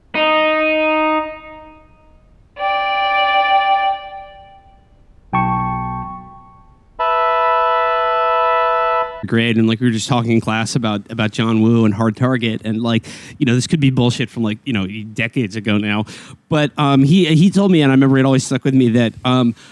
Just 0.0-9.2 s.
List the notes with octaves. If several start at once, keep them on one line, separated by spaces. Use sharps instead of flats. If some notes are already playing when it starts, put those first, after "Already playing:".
D#4
D5 G5
B1 G5 A5 C#6
B4 E5 A5 B5